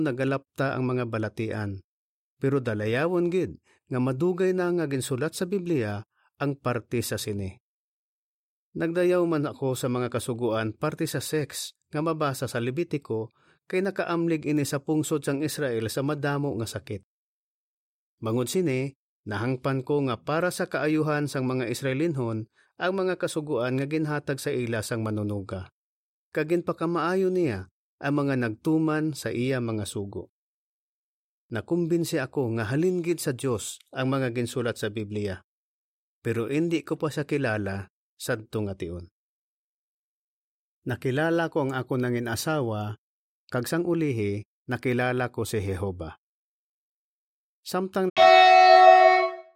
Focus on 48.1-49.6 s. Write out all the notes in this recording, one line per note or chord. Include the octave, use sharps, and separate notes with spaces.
F#4 E5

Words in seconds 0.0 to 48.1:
nagalapta ang mga balatian. Pero dalayawon gid nga madugay na nga ginsulat sa Biblia ang parte sa sine. Nagdayaw man ako sa mga kasuguan parte sa sex nga mabasa sa Levitico kay nakaamlig ini sa pungsod sang Israel sa madamo nga sakit. Bangod sini, Nahangpan ko nga para sa kaayuhan sang mga Israelinhon ang mga kasuguan nga ginhatag sa ila sang manunuga. Kagin pa niya ang mga nagtuman sa iya mga sugo. Nakumbinsi ako nga halingid sa Dios ang mga ginsulat sa Biblia. Pero hindi ko pa sa kilala sadto nga tiun. Nakilala ko ang ako nangin asawa, kag sang ulihi nakilala ko si Jehova. Samtang